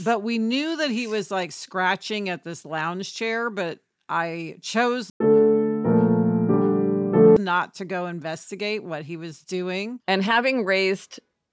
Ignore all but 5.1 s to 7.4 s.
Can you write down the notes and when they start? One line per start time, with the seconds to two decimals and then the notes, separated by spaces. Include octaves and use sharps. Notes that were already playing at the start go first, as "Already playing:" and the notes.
5.20 D3 A3 A4
5.84 A#2 F3 A3 A#4
6.49 D3 G3 G4
7.13 D3 F3 A3 A4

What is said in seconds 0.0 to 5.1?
but we knew that he was like scratching at this lounge chair, but I chose